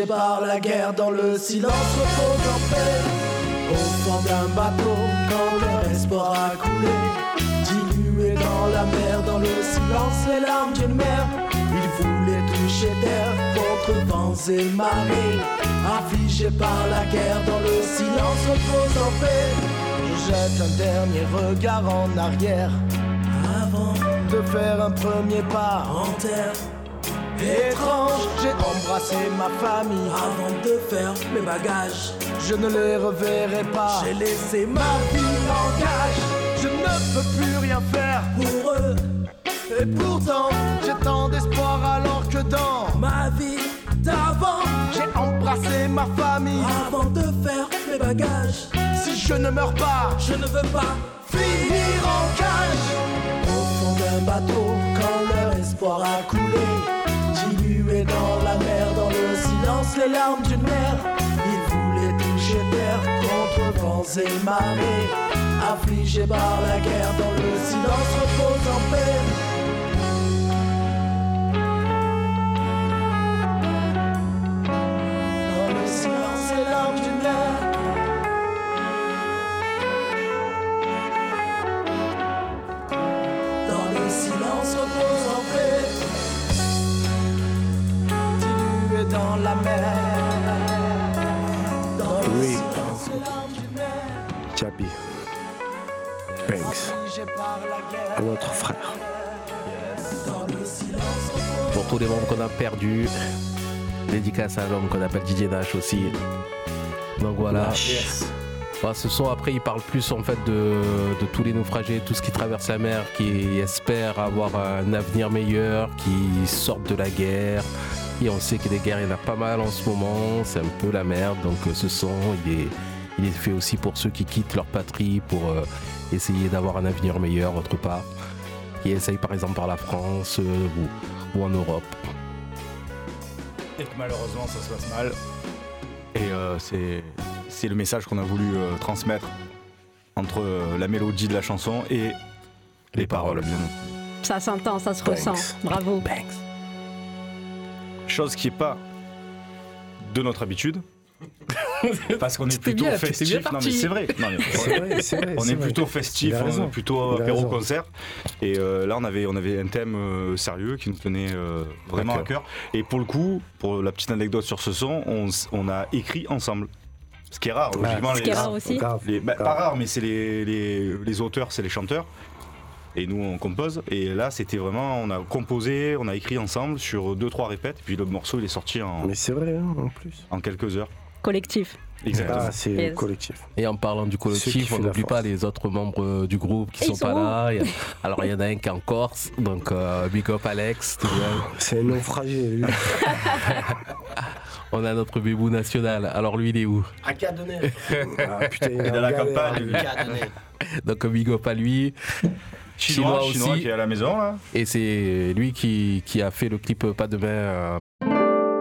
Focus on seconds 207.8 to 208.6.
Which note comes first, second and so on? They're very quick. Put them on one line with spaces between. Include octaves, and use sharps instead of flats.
C4 A3 D4 D5 G4